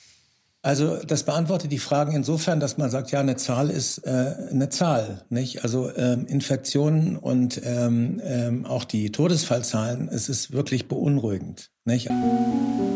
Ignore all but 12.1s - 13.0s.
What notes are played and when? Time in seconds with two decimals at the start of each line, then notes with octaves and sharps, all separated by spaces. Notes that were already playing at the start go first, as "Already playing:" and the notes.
Already playing: B2 F#5
12.22 A#3
12.51 C#4
12.78 G3